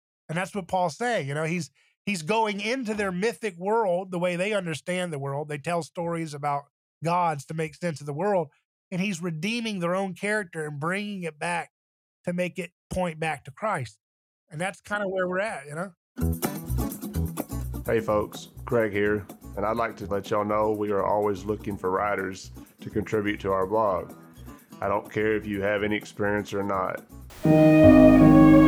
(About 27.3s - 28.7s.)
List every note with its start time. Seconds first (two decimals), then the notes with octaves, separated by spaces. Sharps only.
27.45 D#3 D#5
27.83 G#1
28.21 D#3 C#5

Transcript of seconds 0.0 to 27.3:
And that's what Paul's saying. You know, he's He's going into their mythic world the way they understand the world. They tell stories about gods to make sense of the world. And he's redeeming their own character and bringing it back to make it point back to Christ. And that's kind of where we're at, you know? Hey, folks, Craig here. And I'd like to let y'all know we are always looking for writers to contribute to our blog. I don't care if you have any experience or not